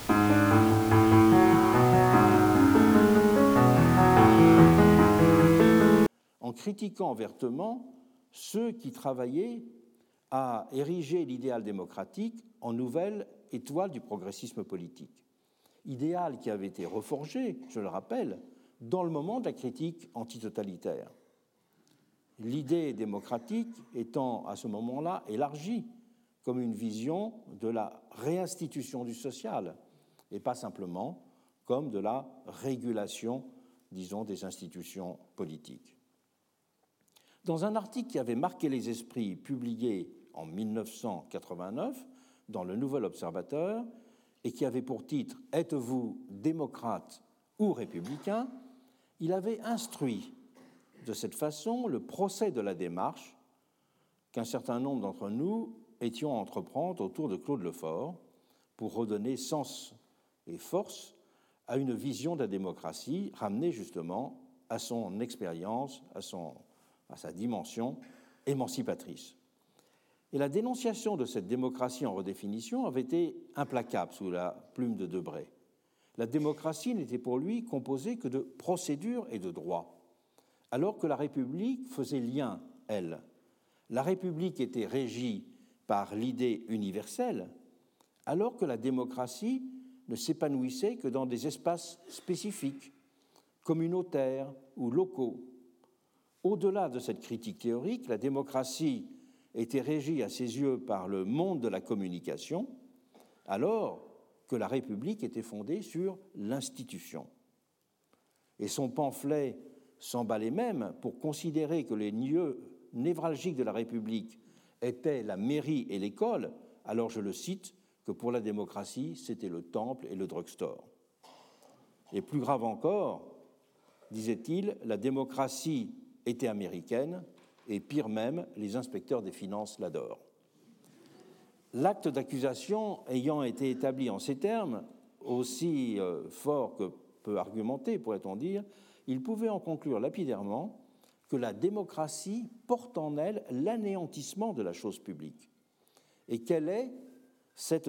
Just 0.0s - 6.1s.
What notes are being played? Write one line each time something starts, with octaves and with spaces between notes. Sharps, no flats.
G#2
D4
A2
A2
A2
A2
F#3
F#3
B2
F#3
G#2
G#2
F#2
A3
G#3
G#3
C#4
B2
E2
F#3
A2
E3
E2
G#3
G#2
E3
E3
A3
G#3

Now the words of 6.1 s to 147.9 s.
en critiquant vertement ceux qui travaillaient à ériger l'idéal démocratique en nouvelle étoile du progressisme politique. Idéal qui avait été reforgé, je le rappelle, dans le moment de la critique antitotalitaire. L'idée démocratique étant à ce moment-là élargie comme une vision de la réinstitution du social et pas simplement comme de la régulation, disons, des institutions politiques. Dans un article qui avait marqué les esprits publié en 1989 dans le Nouvel Observateur et qui avait pour titre Êtes-vous démocrate ou républicain il avait instruit de cette façon le procès de la démarche qu'un certain nombre d'entre nous étions à entreprendre autour de Claude Lefort pour redonner sens et force à une vision de la démocratie ramenée justement à son expérience, à, à sa dimension émancipatrice. Et la dénonciation de cette démocratie en redéfinition avait été implacable sous la plume de Debray. La démocratie n'était pour lui composée que de procédures et de droits, alors que la République faisait lien, elle. La République était régie par l'idée universelle, alors que la démocratie ne s'épanouissait que dans des espaces spécifiques, communautaires ou locaux. Au-delà de cette critique théorique, la démocratie était régie à ses yeux par le monde de la communication, alors que la République était fondée sur l'institution. Et son pamphlet s'emballait même pour considérer que les lieux névralgiques de la République étaient la mairie et l'école, alors je le cite, que pour la démocratie, c'était le temple et le drugstore. Et plus grave encore, disait-il, la démocratie était américaine, et pire même, les inspecteurs des finances l'adorent. L'acte d'accusation ayant été établi en ces termes, aussi euh, fort que peu argumenté, pourrait-on dire, il pouvait en conclure lapidairement que la démocratie porte en elle l'anéantissement de la chose publique. Et quelle est cette